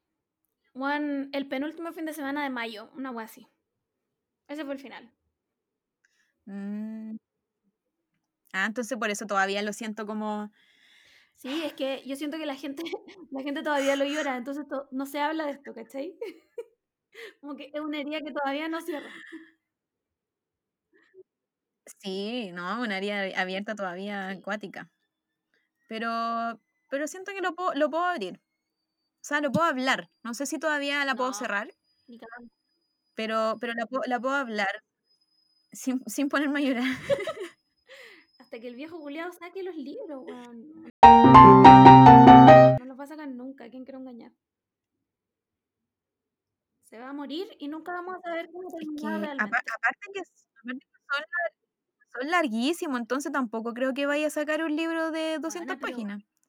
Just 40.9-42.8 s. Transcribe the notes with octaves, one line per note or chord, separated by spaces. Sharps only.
A#3 G5 A#5
C3
A5 C6
G3
C3 G5 A#5
C3 G5 A#5
A#3 F#5 A5
C3 F#5 A5
C3 D#5 G5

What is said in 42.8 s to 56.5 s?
No los va a sacar nunca, ¿quién quiero engañar? Se va a morir y nunca vamos a saber cómo Es que realmente. aparte que, aparte que son, son larguísimos, entonces tampoco creo que vaya a sacar un libro de 200 pero- páginas.